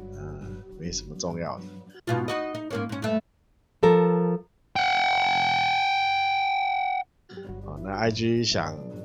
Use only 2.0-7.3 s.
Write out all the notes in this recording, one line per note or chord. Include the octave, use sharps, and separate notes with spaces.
G#2 B2 F4
D#4 F#4 D#5
D#4
G#2 A#3 C#4
G#2 C#4
G2 A3
F3 A4 A#4
F#5 G5